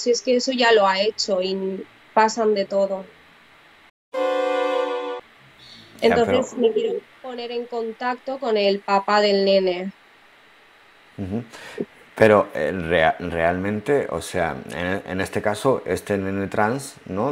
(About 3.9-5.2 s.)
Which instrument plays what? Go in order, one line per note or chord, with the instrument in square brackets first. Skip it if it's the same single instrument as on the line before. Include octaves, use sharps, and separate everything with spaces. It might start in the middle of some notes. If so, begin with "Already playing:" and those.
[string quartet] D4 F#4 B4 [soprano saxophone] C5